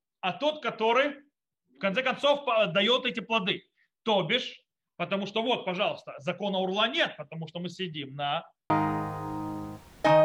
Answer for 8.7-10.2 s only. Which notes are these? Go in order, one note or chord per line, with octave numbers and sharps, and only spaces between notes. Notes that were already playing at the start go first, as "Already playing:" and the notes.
Already playing: G#2 D#3 G#3 D#4 F5 A#5
D#3 G#3 D#4 D#5 G#5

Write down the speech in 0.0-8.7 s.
а тот, который в конце концов дает эти плоды. То бишь, потому что вот, пожалуйста, закона урла нет, потому что мы сидим на